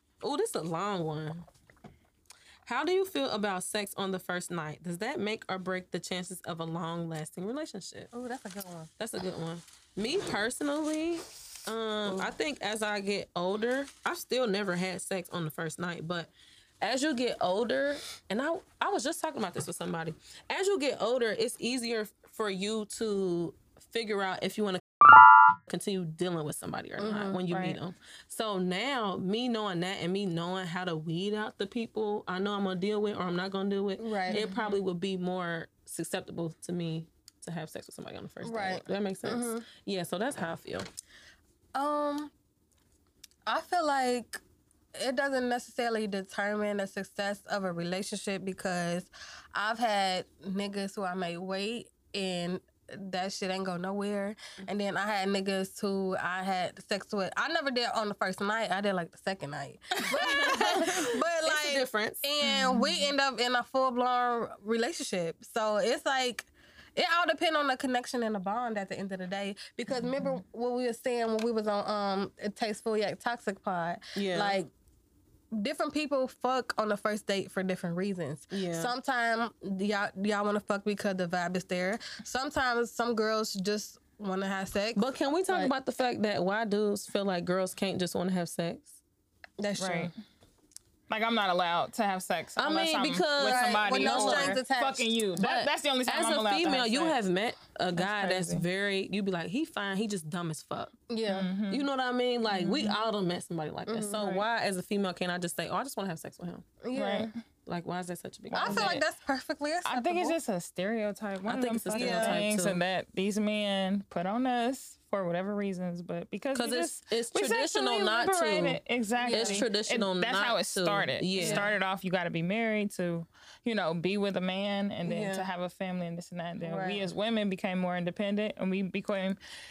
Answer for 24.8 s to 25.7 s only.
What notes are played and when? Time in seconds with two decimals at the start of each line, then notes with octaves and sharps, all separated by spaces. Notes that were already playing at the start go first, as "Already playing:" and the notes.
25.01 D6
25.05 E6
25.09 F6
25.12 A5
25.16 B5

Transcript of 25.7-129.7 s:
continue dealing with somebody or not when you meet them. So now, me knowing that and me knowing how to weed out the people I know I'm gonna deal with or I'm not gonna deal with, Right. it probably would be more susceptible to me to have sex with somebody on the first Right. date. That makes sense? Yeah, so that's how I feel. Um, I feel like it doesn't necessarily determine the success of a relationship because I've had niggas who I may wait and that shit ain't go nowhere. Mm-hmm. And then I had niggas who I had sex with. I never did on the first night. I did like the second night. But, but like difference. And we mm-hmm. end up in a full blown relationship. So it's like it all depends on the connection and the bond at the end of the day. Because mm-hmm. remember what we were saying when we was on um Tasteful Yak Toxic Pod? Yeah. Like different people fuck on the first date for different reasons. Yeah. Sometimes y'all y'all want to fuck because the vibe is there. Sometimes some girls just want to have sex. But can we talk Right. about the fact that why dudes feel like girls can't just want to have sex? That's Right. true. Like I'm not allowed to have sex. I unless mean, I'm because- with Right, somebody with no or strings attached. fucking you. That, that's the only time As I'm a allowed to as a female, have you sex. have met a guy that's, crazy. very. You'd be like, he fine, he just dumb as fuck. Yeah. Mm-hmm. You know what I mean? Like we all done met somebody like that. So why, as a female, can't I just say, oh, I just want to have sex with him? Yeah. Right. Like, why is that such a big? I feel like that's perfectly acceptable. I think it's just a stereotype. One I of think them it's a stereotype, things too. and that these men put on us for whatever reasons, but because 'Cause we it's- just- it's traditional sexually not to. Exactly, It's traditional It- that's not how it to. started. Yeah. It started off. You got to be married to, you know, be with a man, and then Yeah. to have a family and this and that. And then Right. we as women became more independent, and we became.